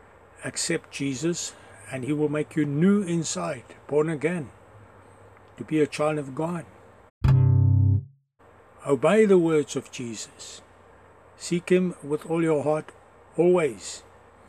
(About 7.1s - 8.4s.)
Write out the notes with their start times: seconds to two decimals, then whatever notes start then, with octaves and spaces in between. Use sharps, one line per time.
7.24 G2 C3